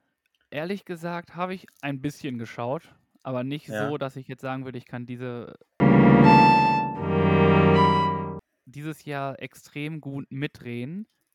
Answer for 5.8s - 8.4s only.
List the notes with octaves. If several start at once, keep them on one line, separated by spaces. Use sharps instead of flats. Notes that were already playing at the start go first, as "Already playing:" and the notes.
Already playing: D2 C#3 E3 G3 A#3
A5
F#2 D#3 G3 A#3
B5